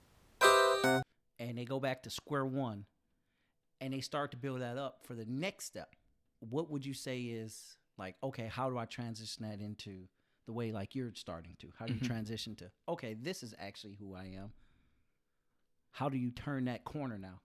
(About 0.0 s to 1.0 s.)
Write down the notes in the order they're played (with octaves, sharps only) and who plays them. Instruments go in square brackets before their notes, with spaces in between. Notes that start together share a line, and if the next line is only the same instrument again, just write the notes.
[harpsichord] G4 D#5 G5 [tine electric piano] B4 C5 E5
[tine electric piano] C3 [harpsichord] F#5